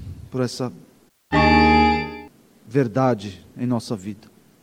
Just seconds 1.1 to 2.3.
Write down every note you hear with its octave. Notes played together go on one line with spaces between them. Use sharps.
D#2 D4 G#4 D#5 A5 C#6 D7